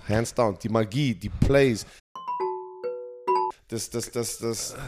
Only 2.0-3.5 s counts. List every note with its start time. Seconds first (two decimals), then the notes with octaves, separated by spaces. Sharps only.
2.15 C6
2.28 B5
2.40 F#4 A5
2.84 B4
3.27 F#4 B5
3.35 A5